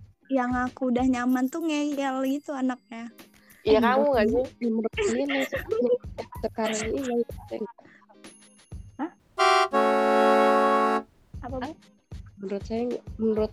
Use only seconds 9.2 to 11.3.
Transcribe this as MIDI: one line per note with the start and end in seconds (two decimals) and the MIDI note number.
9.39 9.63 66
9.39 9.63 67
9.39 9.63 76
9.39 9.63 84
9.39 9.63 86
9.39 9.63 89
9.73 10.96 57
9.73 10.96 61
9.73 10.96 66
9.73 10.96 73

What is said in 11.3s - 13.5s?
Apa bu? menurut saya menurut